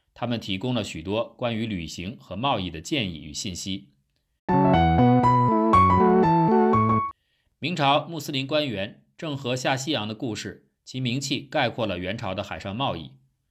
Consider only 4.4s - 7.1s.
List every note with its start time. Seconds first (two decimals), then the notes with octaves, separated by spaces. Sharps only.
4.49 C#3 F#3 A5
4.65 E5
4.73 E2 F#5
4.98 B2 B3 F#5
5.23 B2 B5
5.48 A3 E4
5.73 F#2 C#6
5.90 B5
5.98 F#3 A3 F#4
6.23 E3 A5
6.48 A3 F#4
6.73 A2 C#6
6.89 C#6